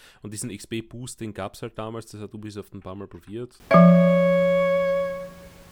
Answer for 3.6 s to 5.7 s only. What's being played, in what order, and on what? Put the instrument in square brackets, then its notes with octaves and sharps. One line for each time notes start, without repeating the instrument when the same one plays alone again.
[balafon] F3 E5 [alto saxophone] C#5